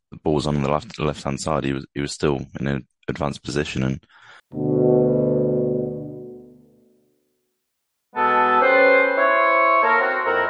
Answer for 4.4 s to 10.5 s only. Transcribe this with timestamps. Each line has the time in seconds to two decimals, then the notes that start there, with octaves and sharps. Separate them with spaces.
4.53 D2 B2
8.15 B2 G#3 B3 A4 A5
8.60 C#4 G4 B4 C5
9.16 E4 C5 C#5
9.83 A#3 A4 A#4
9.99 C4 F#4
10.25 F2 E4 A#4